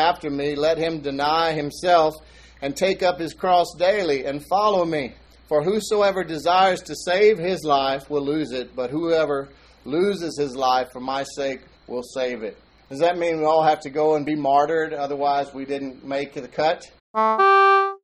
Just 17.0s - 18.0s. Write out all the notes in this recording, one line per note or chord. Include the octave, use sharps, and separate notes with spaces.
A3
G4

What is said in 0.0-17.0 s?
after me, let him deny himself and take up his cross daily and follow me. For whosoever desires to save his life will lose it, but whoever loses his life for my sake will save it. Does that mean we all have to go and be martyred, otherwise we didn't make the cut?